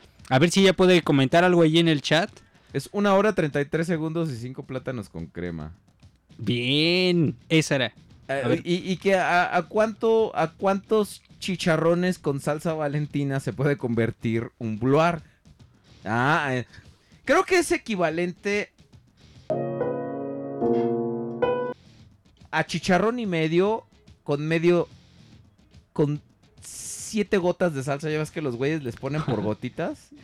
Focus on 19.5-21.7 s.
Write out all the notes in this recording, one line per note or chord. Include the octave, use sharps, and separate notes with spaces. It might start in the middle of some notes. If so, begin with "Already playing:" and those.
Already playing: C#3 F3 A#3 F4 D#5
B4
B2 A#3 F4
B4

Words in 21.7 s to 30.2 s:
a chicharrón y medio con medio con siete gotas de salsa. Ya ves que los güeyes les ponen por gotitas.